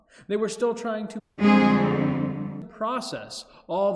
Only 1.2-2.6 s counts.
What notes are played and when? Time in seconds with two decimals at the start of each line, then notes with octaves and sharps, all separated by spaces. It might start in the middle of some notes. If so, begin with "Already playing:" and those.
1.41 F2 D3 G3 G#3 C4 G#4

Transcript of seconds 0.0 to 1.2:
They were still trying to